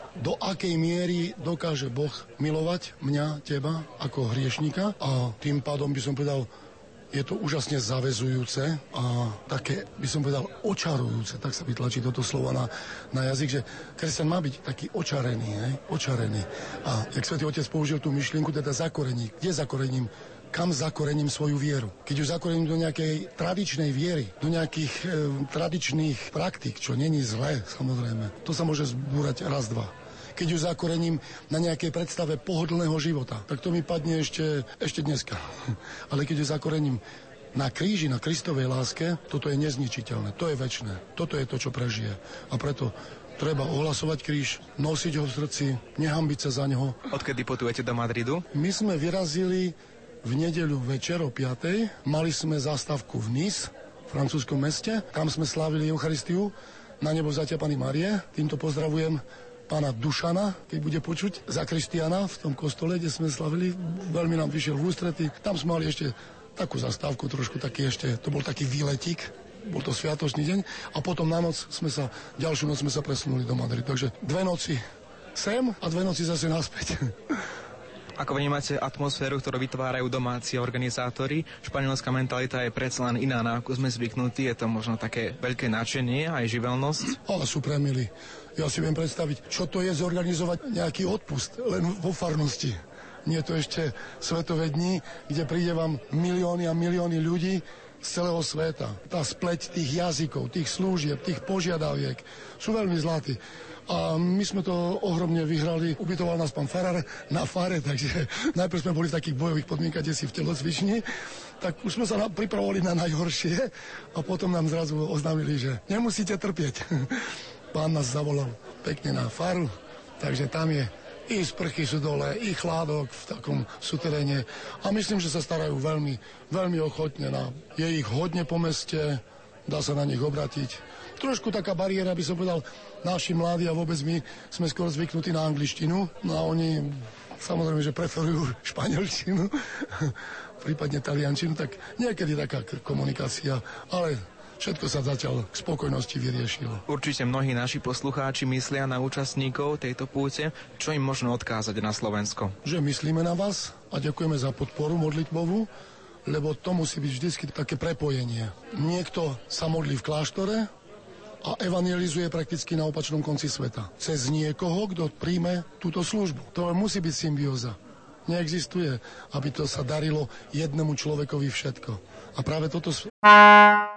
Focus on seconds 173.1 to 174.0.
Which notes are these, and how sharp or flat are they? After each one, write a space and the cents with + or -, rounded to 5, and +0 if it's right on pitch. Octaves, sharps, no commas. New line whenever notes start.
G#3 +0